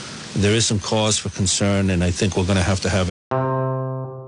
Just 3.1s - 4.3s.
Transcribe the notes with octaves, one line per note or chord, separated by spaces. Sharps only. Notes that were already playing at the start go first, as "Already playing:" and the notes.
C3